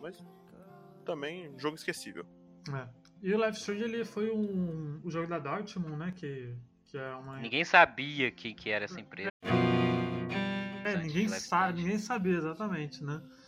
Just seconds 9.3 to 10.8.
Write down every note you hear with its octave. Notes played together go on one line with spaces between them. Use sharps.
F#2 B2 F3
G3